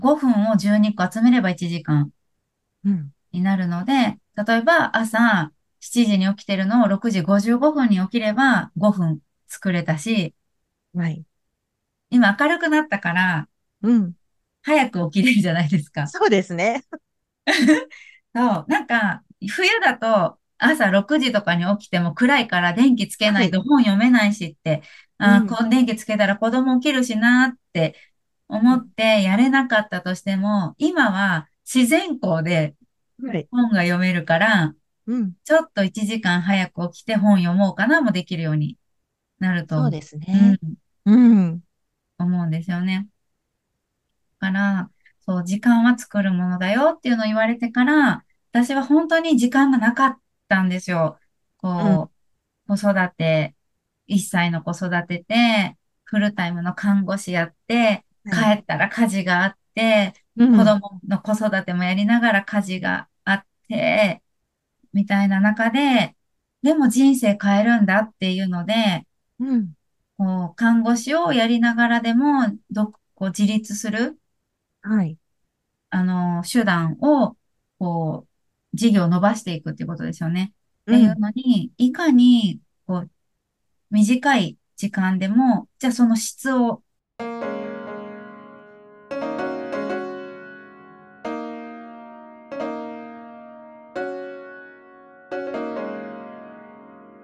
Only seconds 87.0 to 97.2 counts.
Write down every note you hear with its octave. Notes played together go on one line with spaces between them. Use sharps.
A#3
G#3 C#4
A#3
G#3
C#4
A#3 D#4
C#4 F#4
G#3 C#4
C#4 F#4
A#3 D#4
C#4
A#3 D#4
C#4 F#4
C#4 F#4
C#4
A#3 D#4
G#3 C#4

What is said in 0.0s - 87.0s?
5分を12個集めれば1時間 うん。になるので、例えば朝 7時に起きてるのを6時55分に起きれば5分作れたし、はい。今明るくなったからうん。早く起きれるじゃないですか。そうですね。そう。なんか、冬だと朝6時とかに起きても暗いから電気つけなはい。いと本読めないしって、あー、うん。こう電気つけたら子供起きるしなって思っうんてやれなかったとしても、今は自然光ではい。本が読めるから、うん。ちょっと1時間早く起きて本読もうかなもできるように なると、そうですうね。ん、うん。思うんですよね。から、そう、時間は作るものだよっていうのを言われてから、私は本当に時間がなかったんですよ。うん。こう、子育て、1歳の子育てて、フルタイムの看護師やって、はい。帰ったら家事があって、うん。子供の子育てもやりながら家事があって、みたいな中で、でも人生変えるんだっていうので、うん。こう、看護師をやりながらでも、ど、こう自立するはい。あの、手段を、こう、事業を伸ばしていくっていうことですよね。っていううん。のに、いかに、こう、短い時間でも、じゃあその質を